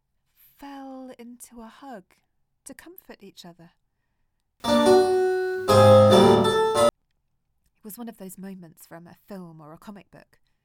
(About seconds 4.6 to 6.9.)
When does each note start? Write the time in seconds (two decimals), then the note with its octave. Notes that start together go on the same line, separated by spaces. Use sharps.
4.64 A#3 D4
4.86 F#4
5.68 G#2 C3 G#4 C5 G#5
6.10 A1 D2 G3 A#3 A4
6.44 A4
6.75 A#2 F4 B5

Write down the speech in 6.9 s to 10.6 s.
It was one of those moments from a film or a comic book,